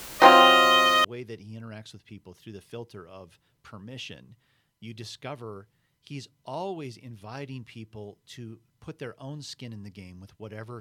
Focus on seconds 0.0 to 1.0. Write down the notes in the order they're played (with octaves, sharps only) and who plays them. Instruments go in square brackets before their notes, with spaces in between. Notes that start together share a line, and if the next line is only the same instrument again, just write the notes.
[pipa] F#3 C4 F4 [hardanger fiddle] D#5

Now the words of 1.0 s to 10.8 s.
way that he interacts with people through the filter of permission, you discover he's always inviting people to put their own skin in the game with whatever